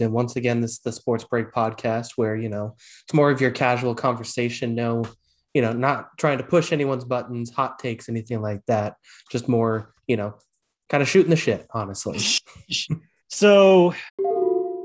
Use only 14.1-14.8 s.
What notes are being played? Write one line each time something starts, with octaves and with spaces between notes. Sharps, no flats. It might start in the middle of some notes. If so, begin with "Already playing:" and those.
G4
F5
A4
F#4
F4